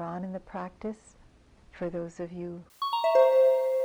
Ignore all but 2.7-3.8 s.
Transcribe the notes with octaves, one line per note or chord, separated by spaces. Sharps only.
C#6
A#5
E5
C5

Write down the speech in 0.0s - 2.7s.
on in the practice. For those of you